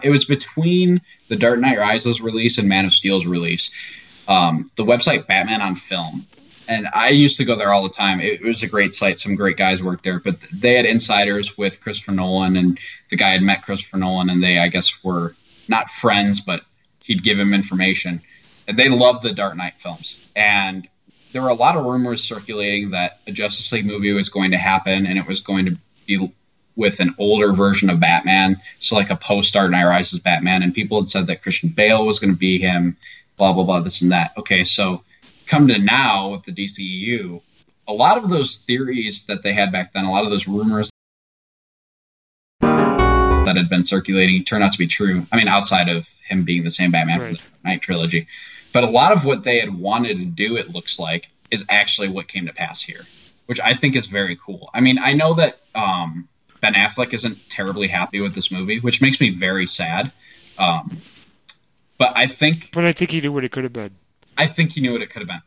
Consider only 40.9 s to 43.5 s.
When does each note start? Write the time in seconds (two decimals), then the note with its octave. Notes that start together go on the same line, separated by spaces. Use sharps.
42.63 D#3 G3 A#3 C4 B4
42.78 C#3 G3 G#3
42.99 A#1 F#4
43.31 C#2 B4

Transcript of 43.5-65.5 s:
that had been circulating, turned out to be true. I mean, outside of him being the same Batman Right. from the Dark Knight trilogy, but a lot of what they had wanted to do, it looks like, is actually what came to pass here, which I think is very cool. I mean, I know that um, Ben Affleck isn't terribly happy with this movie, which makes me very sad. Um, but I think But I think he knew what it could have been. I think he knew what it could have been.